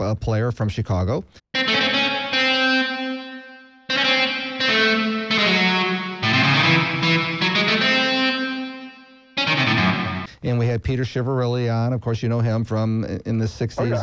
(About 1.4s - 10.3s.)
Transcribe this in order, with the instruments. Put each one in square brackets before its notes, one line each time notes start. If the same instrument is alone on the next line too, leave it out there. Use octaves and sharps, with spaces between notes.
[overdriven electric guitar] C4
A3
C#4
C4
C#4
C4
C4
C#4
C4
C4
A3
A3
G#3
F#3
A2
C3
C#3
D#3
E3
E3
F#3
G#3
A3
C4
C#4
D#3
C3
A2
F#2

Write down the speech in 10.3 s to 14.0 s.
and we had Peter Schivarelli on. Of course, you know him from in the 60s yeah.